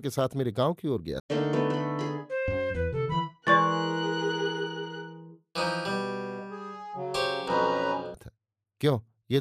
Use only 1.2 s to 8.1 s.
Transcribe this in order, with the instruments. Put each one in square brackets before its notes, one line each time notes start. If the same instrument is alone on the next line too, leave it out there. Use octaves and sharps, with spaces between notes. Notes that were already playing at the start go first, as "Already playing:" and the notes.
[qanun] D3 A3 A#3 D#4
A3 B3
A3 B5
G#4 B5
[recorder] C5
[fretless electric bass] F#2
[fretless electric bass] E2 [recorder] B4
[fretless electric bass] C3 D#3 [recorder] A4
[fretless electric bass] D#3 E3 [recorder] B5
[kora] E3 G#3 [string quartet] G#4 A#4 F#6 [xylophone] D5 C#6 A6
[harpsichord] E3 F3 D#4
[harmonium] B2 [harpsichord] G3
[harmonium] G#4
C#3 F#3
[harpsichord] G4 C5 C#5
[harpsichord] B1 F2 [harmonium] C#4 B4 A#5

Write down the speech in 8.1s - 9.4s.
था। क्यों? ये